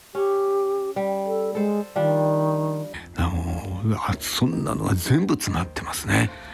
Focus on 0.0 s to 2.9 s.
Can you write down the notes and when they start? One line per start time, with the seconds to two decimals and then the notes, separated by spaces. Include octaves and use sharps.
0.15 C#4 G4
0.96 G3
1.26 A4
1.55 G#3 A4 C5
1.96 D#3 F3 G3 D4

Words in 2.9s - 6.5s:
あのそんなのが全部詰まってますね